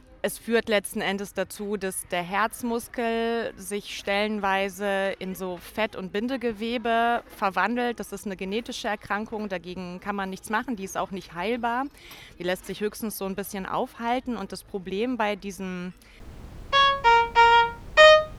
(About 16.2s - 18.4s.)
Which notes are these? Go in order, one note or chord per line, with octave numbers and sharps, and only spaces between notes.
C#5
A#4
A#4
D#5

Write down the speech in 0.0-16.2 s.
es führt letzten Endes dazu, dass der Herzmuskel sich stellenweise in so Fett- und Bindegewebe verwandelt. Das ist eine genetische Erkrankung, dagegen kann man nichts machen, die ist auch nicht heilbar. Die lässt sich höchstens so ein bisschen aufhalten. Und das Problem bei diesem